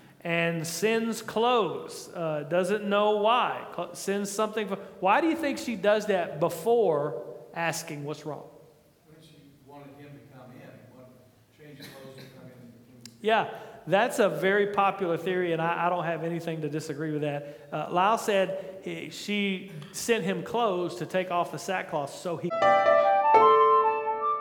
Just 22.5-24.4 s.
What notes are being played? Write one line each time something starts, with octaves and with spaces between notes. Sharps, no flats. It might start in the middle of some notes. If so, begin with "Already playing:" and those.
Already playing: E5
D5 G5
D5 E5
G5
A5
A4
C6
C6
A5
D6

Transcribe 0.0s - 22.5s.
and sends clothes. Uh, doesn't know why. Sends something. For, why do you think she does that before asking what's wrong? When she wanted him to come in, wanted to change clothes and come in. Yeah, that's a very popular theory, and I, I don't have anything to disagree with that. Uh, Lyle said he, she sent him clothes to take off the sackcloth so he